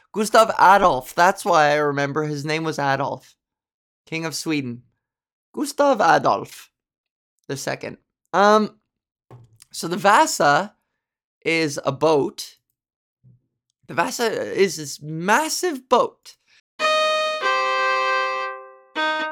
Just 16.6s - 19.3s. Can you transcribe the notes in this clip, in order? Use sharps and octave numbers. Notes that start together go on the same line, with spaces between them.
D#5
G4 C5
D#4